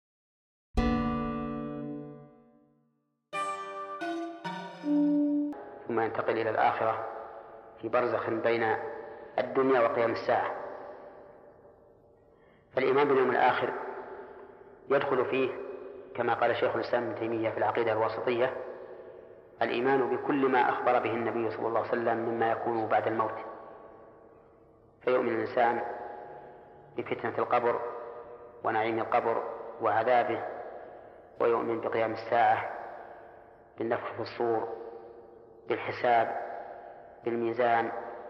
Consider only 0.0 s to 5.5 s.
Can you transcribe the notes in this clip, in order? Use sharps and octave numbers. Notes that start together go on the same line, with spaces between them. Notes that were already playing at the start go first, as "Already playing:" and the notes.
D3 A#3 B3
G2 G4 D5
E4
F3
D4